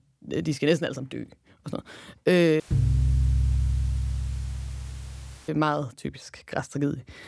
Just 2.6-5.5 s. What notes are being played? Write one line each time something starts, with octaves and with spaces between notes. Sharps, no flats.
C2 G#2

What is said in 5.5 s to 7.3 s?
Øh, meget typisk græstragedie.